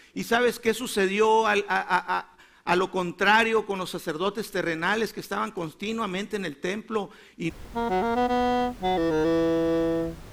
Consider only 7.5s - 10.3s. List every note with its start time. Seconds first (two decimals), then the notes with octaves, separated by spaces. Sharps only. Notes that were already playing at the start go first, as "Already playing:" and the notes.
7.75 A#3
7.89 F#3
8.02 A#3
8.15 B3
8.29 B3
8.82 F#3
8.97 E3
9.10 D#3
9.24 E3